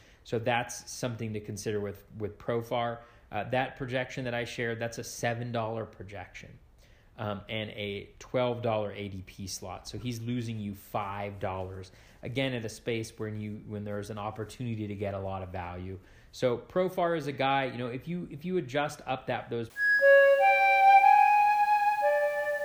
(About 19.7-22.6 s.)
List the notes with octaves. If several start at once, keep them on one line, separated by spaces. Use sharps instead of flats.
G#6
C#5
G5
G#5
D5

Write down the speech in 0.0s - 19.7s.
So that's something to consider with with Profar. Uh, that projection that I shared, that's a seven dollar projection. Um, and a $12 ADP slot. So he's losing you $5 again at a space when you when there's an opportunity to get a lot of value. So Profar is a guy, you know, if you if you adjust up that those